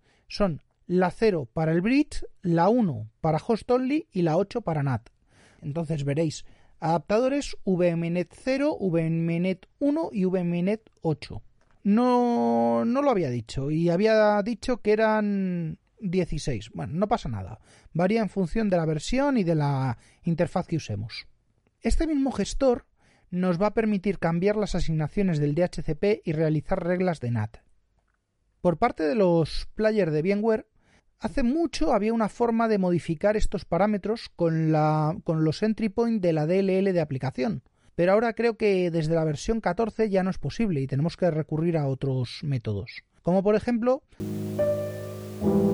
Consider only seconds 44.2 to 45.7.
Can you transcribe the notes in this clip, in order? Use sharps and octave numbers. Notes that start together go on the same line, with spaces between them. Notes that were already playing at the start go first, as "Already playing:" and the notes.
Already playing: G#2 D#3 F#3
D5
G#2 E3 G3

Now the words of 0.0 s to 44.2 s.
son la 0 para el bridge, la 1 para host only y la 8 para NAT. Entonces veréis Adaptadores VMNet 0, VMNet 1 y VMNet 8. No, no lo había dicho y había dicho que eran 16. Bueno, no pasa nada. Varía en función de la versión y de la interfaz que usemos. Este mismo gestor nos va a permitir cambiar las asignaciones del DHCP y realizar reglas de NAT. Por parte de los players de VMware, Hace mucho había una forma de modificar estos parámetros con, los entry point de la DLL de aplicación, pero ahora creo que desde la versión 14 ya no es posible y tenemos que recurrir a otros métodos, como por ejemplo